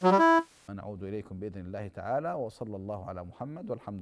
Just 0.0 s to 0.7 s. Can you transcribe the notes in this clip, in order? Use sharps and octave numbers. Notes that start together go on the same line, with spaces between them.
F#3
G3
E4